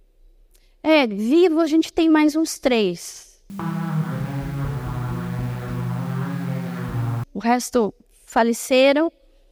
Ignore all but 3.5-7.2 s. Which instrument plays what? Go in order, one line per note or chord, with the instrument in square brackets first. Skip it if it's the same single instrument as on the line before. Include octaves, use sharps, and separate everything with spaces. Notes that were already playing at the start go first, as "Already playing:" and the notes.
Already playing: [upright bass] G3
[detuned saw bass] E3
D#3
B2
C3
[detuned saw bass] C#3 [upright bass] F#3
[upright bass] E3
[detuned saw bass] B2 [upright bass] D3
[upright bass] D#3
F3
F#3
F3
[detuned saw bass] C3
C#3
C3
B2
[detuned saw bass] A#2 [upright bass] C#3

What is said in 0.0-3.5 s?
É, vivo a gente tem mais uns três.